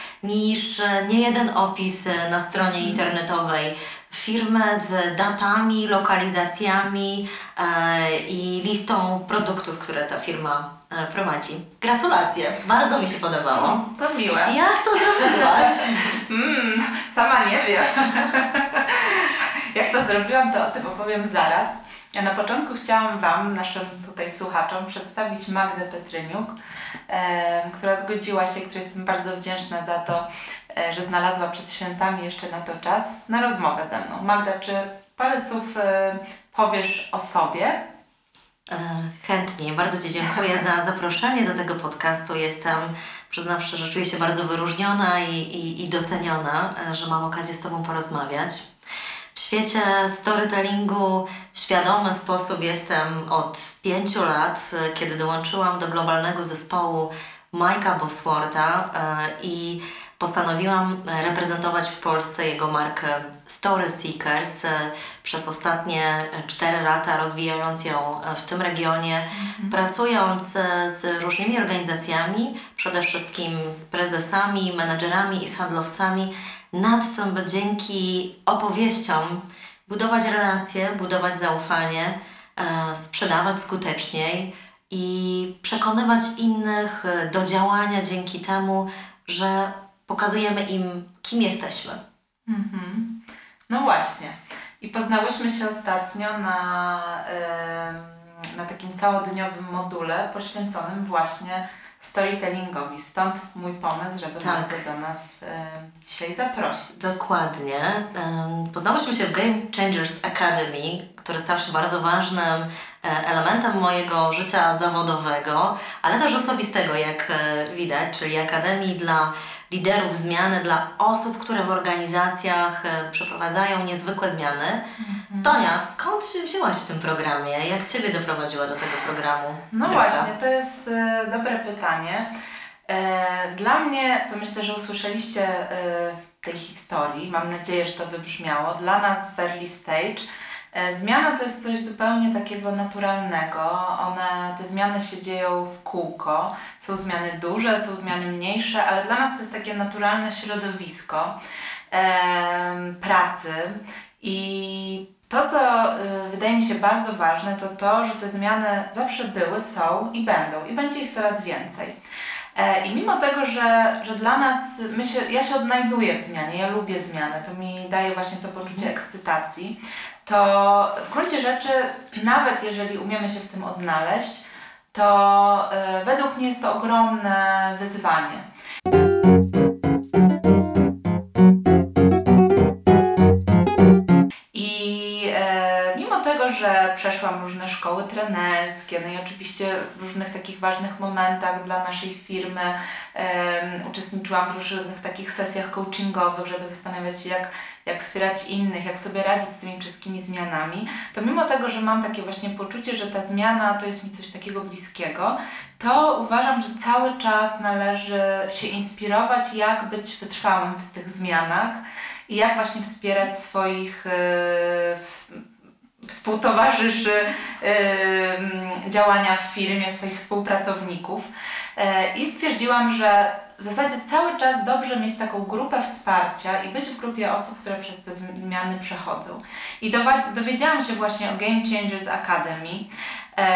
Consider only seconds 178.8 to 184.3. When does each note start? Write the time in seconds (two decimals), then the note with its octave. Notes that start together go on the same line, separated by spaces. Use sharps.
178.86 F#4
178.92 F2 D3 F3 F4 G4
179.23 F#2 C#3 F#3
179.53 D#2 C#3 E3 G3
179.84 D2 C#3 E3
180.13 D2 D3 F#3 F4 G4
180.29 D4 E4
180.44 F#2 D#3 G3 D#4 F4
180.75 E2 C#3 E3 G3
181.05 G#2 F3
181.35 A#2 F#3
181.66 F2 C#3 F3 E4 F#4
181.96 F#2 C#3 F3 F4 G4
182.11 E4 F#4
182.26 E2 B2 F#3 G4
182.38 F#4
182.50 F4 G4
182.57 E2 C3 D#3 G3
182.87 G#2 E3 G3 F#4 G#4
183.17 F#2 D#3 F#3
183.47 G#2 F3
183.67 G#4
183.78 G2 D#3 F#3 F4 G4
184.08 C#3 F3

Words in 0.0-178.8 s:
niż nie jeden opis na stronie internetowej firmę z datami, lokalizacjami e, i listą produktów, które ta firma e, prowadzi. Gratulacje, bardzo mi się podobało. To miłe. Jak to zrobiłaś? Mm, sama nie wiem. Jak to zrobiłam, to o tym opowiem zaraz. Ja na początku chciałam Wam, naszym tutaj słuchaczom, przedstawić Magdę Petryniuk, e, która zgodziła się, której jestem bardzo wdzięczna za to, e, że znalazła przed świętami jeszcze na to czas, na rozmowę ze mną. Magda, czy parę słów e, powiesz o sobie? E, chętnie. Bardzo Ci dziękuję za zaproszenie do tego podcastu. Jestem, przyznam szczerze, czuję się bardzo wyróżniona i, i, i doceniona, e, że mam okazję z Tobą porozmawiać. W świecie storytellingu w świadomy sposób jestem od pięciu lat, e, kiedy dołączyłam do globalnego zespołu Majka Bosworta i postanowiłam reprezentować w Polsce jego markę Story Seekers przez ostatnie 4 lata, rozwijając ją w tym regionie, mhm. pracując z różnymi organizacjami, przede wszystkim z prezesami, menedżerami i z handlowcami, nad tym, by dzięki opowieściom budować relacje, budować zaufanie, e, sprzedawać skuteczniej i przekonywać innych do działania dzięki temu, że pokazujemy im, kim jesteśmy. Mhm. No właśnie. I poznałyśmy się ostatnio na, na takim całodniowym module poświęconym właśnie storytellingowi. Stąd mój pomysł, żeby tak. Do nas y, dzisiaj zaprosić. Dokładnie. Poznałyśmy się w Game Changers Academy, który stał się bardzo ważnym e, elementem mojego życia zawodowego, ale też osobistego, jak e, widać, czyli Akademii dla liderów zmiany, dla osób, które w organizacjach e, przeprowadzają niezwykłe zmiany. Mhm. Tonia, skąd się wzięłaś w tym programie? Jak Ciebie doprowadziła do tego programu? No droga? właśnie, to jest e, dobre pytanie. E, dla mnie, co myślę, że usłyszeliście w tej historii, mam nadzieję, że to wybrzmiało, dla nas w early stage zmiana to jest coś zupełnie takiego naturalnego. One, te zmiany się dzieją w kółko. Są zmiany duże, są zmiany mniejsze, ale dla nas to jest takie naturalne środowisko e, pracy. I to, co y, wydaje mi się bardzo ważne, to to, że te zmiany zawsze były, są i będą, i będzie ich coraz więcej. E, I mimo tego, że, że dla nas, my się, ja się odnajduję w zmianie, ja lubię zmianę, to mi daje właśnie to poczucie ekscytacji, to w gruncie rzeczy, nawet jeżeli umiemy się w tym odnaleźć, to e, według mnie jest to ogromne wyzwanie.